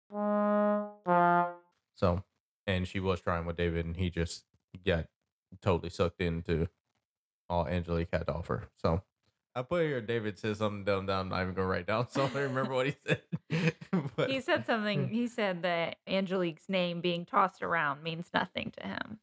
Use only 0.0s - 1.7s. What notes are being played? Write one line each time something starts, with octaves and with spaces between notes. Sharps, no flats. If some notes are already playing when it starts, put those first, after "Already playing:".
G#3
F3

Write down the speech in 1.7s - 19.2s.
So and she was trying with David, and he just got totally sucked into all Angelique had to offer. So I put here David says something dumb down. I'm not even gonna write down, so I don't remember what he said. but, He said something. He said that Angelique's name being tossed around means nothing to him.